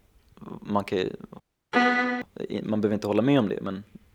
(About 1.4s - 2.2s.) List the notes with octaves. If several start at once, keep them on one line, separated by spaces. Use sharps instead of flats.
B3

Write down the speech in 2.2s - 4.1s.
man behöver inte hålla med om det men